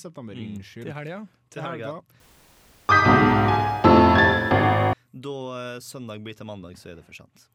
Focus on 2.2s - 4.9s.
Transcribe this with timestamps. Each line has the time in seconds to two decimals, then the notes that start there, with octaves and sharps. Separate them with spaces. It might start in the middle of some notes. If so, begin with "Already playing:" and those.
2.89 D6 D#6 G6 B6
3.05 B1 G#2
3.48 G#5
3.84 F2 A2 E6
4.15 G#6 A6
4.51 G#1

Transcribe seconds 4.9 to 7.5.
Da eh, søndag blir til mandag, så er det for sent.